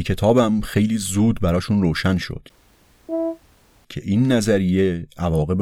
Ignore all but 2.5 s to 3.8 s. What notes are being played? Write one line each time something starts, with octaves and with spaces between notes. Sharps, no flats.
E4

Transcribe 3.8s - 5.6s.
که این نظریه عواقب